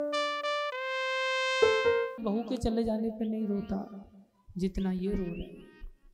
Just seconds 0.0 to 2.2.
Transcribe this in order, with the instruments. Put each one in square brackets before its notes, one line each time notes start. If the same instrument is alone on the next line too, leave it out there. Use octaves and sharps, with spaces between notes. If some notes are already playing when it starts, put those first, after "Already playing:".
Already playing: [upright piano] D4
[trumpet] D5
D5
C5
[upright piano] A4
A#4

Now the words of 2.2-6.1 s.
बहू के चले जाने पर नहीं रोता जितना ये रो रहे